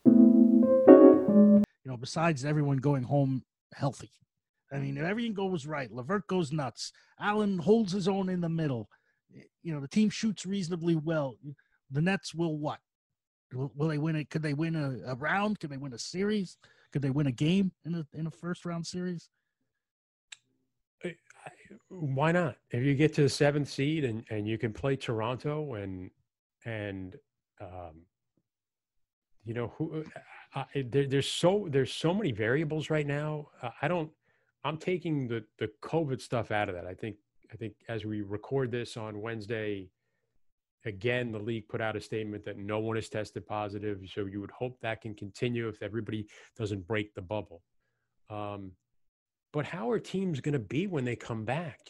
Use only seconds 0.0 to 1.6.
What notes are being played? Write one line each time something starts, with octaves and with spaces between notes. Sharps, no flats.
A3 B3 C4 E4
C5
C4 C#4 D#4 F#4 G#4 C#5
G#3 D5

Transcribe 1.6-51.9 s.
You know, besides everyone going home healthy. I mean, if everything goes right, Levert goes nuts. Allen holds his own in the middle. You know, the team shoots reasonably well. The Nets will what? Will, will they win it? Could they win a, a round? Could they win a series? Could they win a game in a in a first round series? Why not? If you get to the seventh seed and, and you can play Toronto and and um, you know who uh, there, there's so there's so many variables right now. Uh, I don't. I'm taking the the COVID stuff out of that. I think I think as we record this on Wednesday, again the league put out a statement that no one has tested positive. So you would hope that can continue if everybody doesn't break the bubble. Um, but how are teams going to be when they come back?